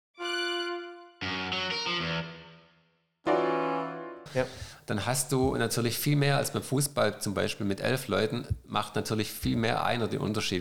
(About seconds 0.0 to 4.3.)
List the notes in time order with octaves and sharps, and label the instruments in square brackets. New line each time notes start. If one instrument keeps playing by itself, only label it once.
[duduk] F4 [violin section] D6 F#6
[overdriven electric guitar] F#2
F#3
A#4
F3
E2
[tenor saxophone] E3 [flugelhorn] C#4 [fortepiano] D#4 F#4 D5 [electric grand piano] F4